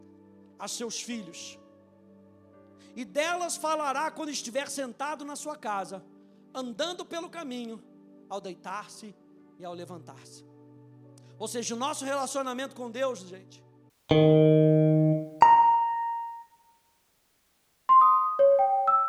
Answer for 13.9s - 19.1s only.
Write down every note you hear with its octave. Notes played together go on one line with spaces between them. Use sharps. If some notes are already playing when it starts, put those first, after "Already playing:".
D#3
A#5
C6
D#6
C#5
G5
E6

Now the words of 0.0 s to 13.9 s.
a seus filhos, e delas falará quando estiver sentado na sua casa, andando pelo caminho, ao deitar-se e ao levantar-se. Ou seja, o nosso relacionamento com Deus, gente,